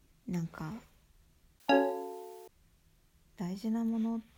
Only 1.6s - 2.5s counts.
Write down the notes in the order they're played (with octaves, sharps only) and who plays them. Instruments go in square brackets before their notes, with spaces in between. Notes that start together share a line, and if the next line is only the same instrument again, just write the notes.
[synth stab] C#4 [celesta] F#4 A4 F5 A5